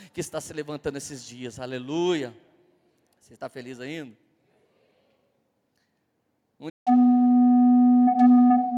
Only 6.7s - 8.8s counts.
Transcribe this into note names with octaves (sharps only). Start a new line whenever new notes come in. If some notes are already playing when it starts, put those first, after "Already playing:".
B3
B3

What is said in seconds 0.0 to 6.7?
que está se levantando esses dias. Aleluia. Você está feliz ainda? Um